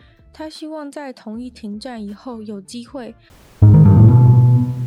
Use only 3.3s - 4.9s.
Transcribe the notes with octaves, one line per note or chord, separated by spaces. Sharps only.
G#2
D#3
G2
A2
B2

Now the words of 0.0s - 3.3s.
他希望在同意停战以后，有机会